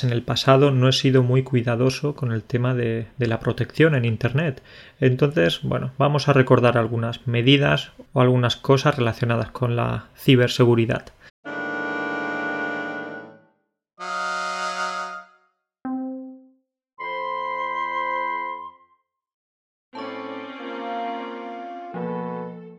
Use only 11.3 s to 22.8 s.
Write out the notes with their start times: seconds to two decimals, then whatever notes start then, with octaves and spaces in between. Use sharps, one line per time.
11.45 A2 D#3 E3 G#3 A#3 D4
14.00 F#3 D#5 F5
15.85 C4
17.00 F2 C5 B5 C6
19.95 A2 C4 C#4 D5 A5 C#6
20.59 A#3 F4
21.94 B2 F3 A#3 A4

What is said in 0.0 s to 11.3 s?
en el pasado no he sido muy cuidadoso con el tema de, la protección en Internet. Entonces, bueno, vamos a recordar algunas medidas o algunas cosas relacionadas con la ciberseguridad.